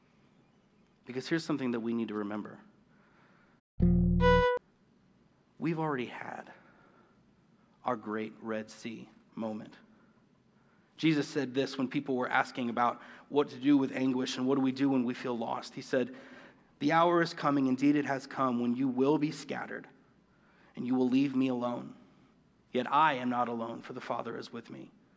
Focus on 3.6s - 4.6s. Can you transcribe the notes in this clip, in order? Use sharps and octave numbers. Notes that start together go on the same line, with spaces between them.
D#1 F3
B4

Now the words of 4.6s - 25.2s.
we've already had our great Red Sea moment. Jesus said this when people were asking about what to do with anguish and what do we do when we feel lost. He said, The hour is coming, indeed it has come, when you will be scattered and you will leave me alone. Yet I am not alone, for the Father is with me.